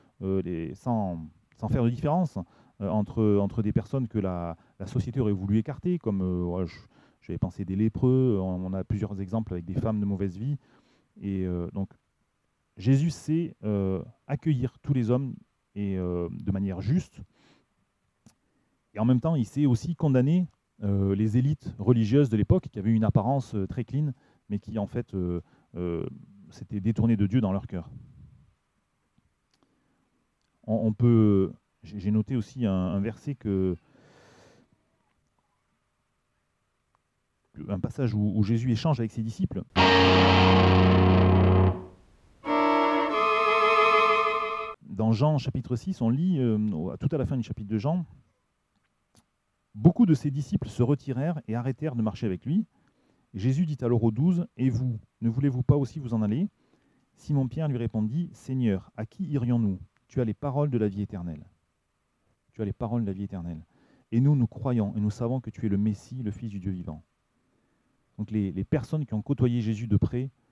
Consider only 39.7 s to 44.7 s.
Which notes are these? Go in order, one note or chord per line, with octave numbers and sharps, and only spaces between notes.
F#2 A3 C#4 A#4 A#5
D4 E4 A#4 C#5
A4 E5 C6 D6 D#6